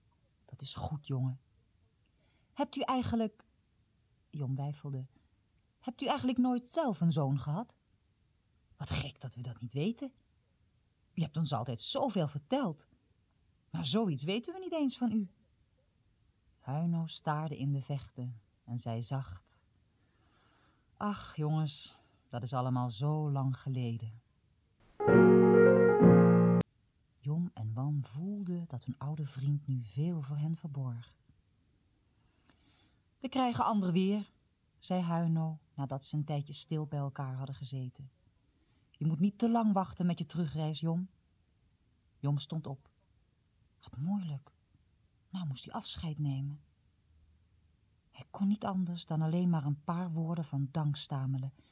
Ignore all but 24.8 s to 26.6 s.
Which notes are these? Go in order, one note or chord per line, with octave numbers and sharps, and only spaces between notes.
G#4
A#2 F#3 A#3 A#4
G#4
G#4
A#4
C5
A#4
G#4
A#2 F3 A#3